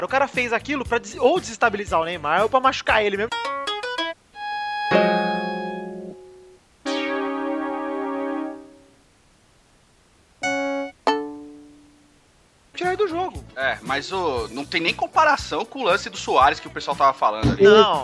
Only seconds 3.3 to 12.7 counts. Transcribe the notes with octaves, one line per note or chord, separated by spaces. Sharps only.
A#4
C#4
G#4
B4
E4
G#5
F3 F#3 G#3 F#4 C5 D#5
C#4 D#4 G4 C#5
C#4 F#5
D3 A4